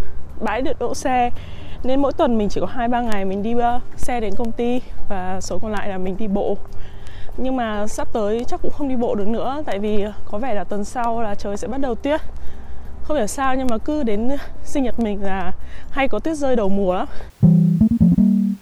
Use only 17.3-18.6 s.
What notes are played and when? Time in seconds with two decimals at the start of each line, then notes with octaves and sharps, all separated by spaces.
17.43 E3 G3
17.81 A3
17.91 A#3
18.01 F3 A3
18.12 C4
18.18 G3 A#3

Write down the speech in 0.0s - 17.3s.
bãi được đỗ xe. Nên mỗi tuần mình chỉ có 2-3 ngày mình đi xe đến công ty Và số còn lại là mình đi bộ nhưng mà sắp tới chắc cũng không đi bộ được nữa tại vì có vẻ là tuần sau là trời sẽ bắt đầu tuyết. Không hiểu sao nhưng mà cứ đến sinh nhật mình là hay có tuyết rơi đầu mùa lắm.